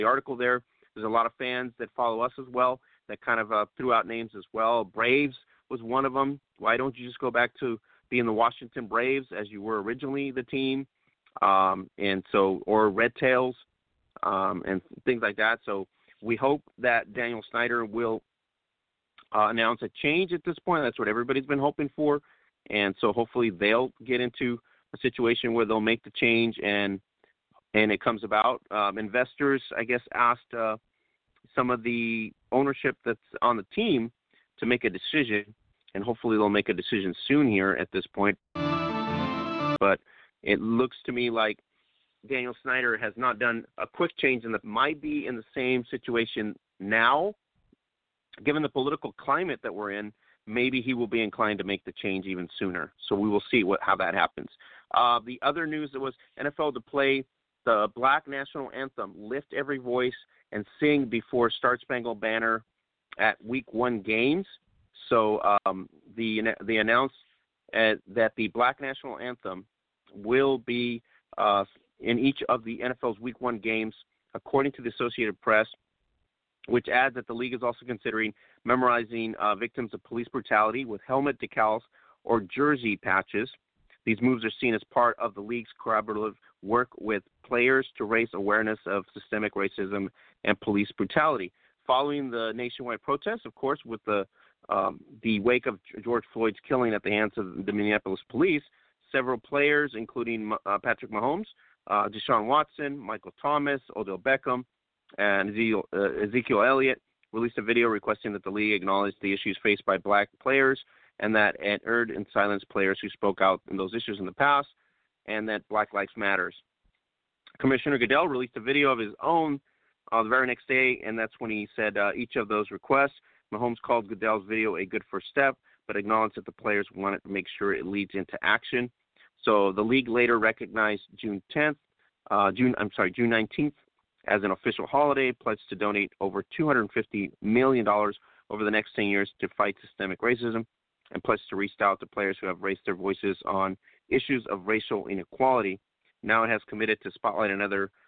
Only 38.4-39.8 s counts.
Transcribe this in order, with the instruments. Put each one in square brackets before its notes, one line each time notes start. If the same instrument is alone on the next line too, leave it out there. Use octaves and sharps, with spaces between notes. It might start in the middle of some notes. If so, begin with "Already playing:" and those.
[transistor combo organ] E2 D3 D4
E4
A3
F2 D3 A3
C4
E4
E4
D3 D4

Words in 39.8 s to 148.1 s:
But it looks to me like Daniel Snyder has not done a quick change and that might be in the same situation now, given the political climate that we're in, maybe he will be inclined to make the change even sooner. So we will see what how that happens. Uh, the other news that was NFL to play the Black National Anthem, lift every voice and sing before Star Spangled Banner at Week One games. So um, the they announced uh, that the Black National Anthem will be uh, in each of the NFL's Week One games, according to the Associated Press which adds that the league is also considering memorizing uh, victims of police brutality with helmet decals or jersey patches. These moves are seen as part of the league's collaborative work with players to raise awareness of systemic racism and police brutality. Following the nationwide protests, of course, with the um, the wake of George Floyd's killing at the hands of the Minneapolis police, several players, including uh, Patrick Mahomes, uh, Deshaun Watson, Michael Thomas, Odell Beckham, and Ezekiel, uh, Ezekiel Elliott released a video requesting that the league acknowledge the issues faced by black players and that it erred and silenced players who spoke out in those issues in the past, and that Black Lives Matters. Commissioner Goodell released a video of his own uh, the very next day, and that's when he said uh, each of those requests. Mahomes called Goodell's video a good first step, but acknowledged that the players wanted to make sure it leads into action. So the league later recognized June 10th, uh, June I'm sorry, June 19th as an official holiday, pledged to donate over $250 million over the next 10 years to fight systemic racism, and pledged to reach out to players who have raised their voices on issues of racial inequality. Now it has committed to spotlight another